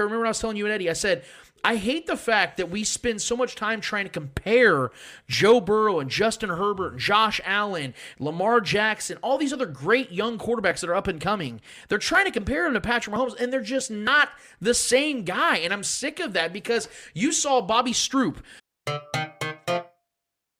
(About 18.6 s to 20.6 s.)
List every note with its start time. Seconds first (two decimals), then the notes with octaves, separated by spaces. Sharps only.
18.87 D3
19.14 D#3
19.41 D#3
19.68 F3 A3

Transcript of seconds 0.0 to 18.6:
remember when i was telling you and eddie i said I hate the fact that we spend so much time trying to compare Joe Burrow and Justin Herbert and Josh Allen, Lamar Jackson, all these other great young quarterbacks that are up and coming. They're trying to compare them to Patrick Mahomes, and they're just not the same guy. And I'm sick of that because you saw Bobby Stroop,